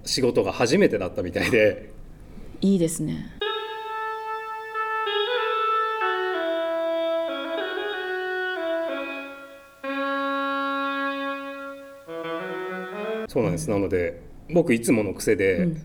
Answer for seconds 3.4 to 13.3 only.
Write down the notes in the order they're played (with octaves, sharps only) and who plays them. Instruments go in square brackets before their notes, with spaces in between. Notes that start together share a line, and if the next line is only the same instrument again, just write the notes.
[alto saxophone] G#4
A4
A4
G#4
B4
A4
F#4
E4
C#4
E4
G#4
F#4
G#4
F#4
E4
C#4
C#4
E3
E3
F#3
F#3
G#3
A3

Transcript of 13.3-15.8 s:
そうなんです、なので僕いつもの癖で、